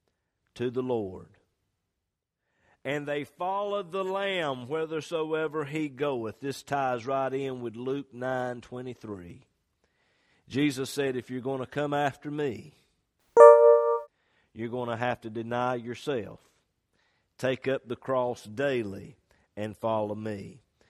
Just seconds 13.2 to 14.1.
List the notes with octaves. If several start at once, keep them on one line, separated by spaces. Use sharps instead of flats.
A#4 D5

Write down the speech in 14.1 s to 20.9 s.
you're going to have to deny yourself, take up the cross daily, and follow me.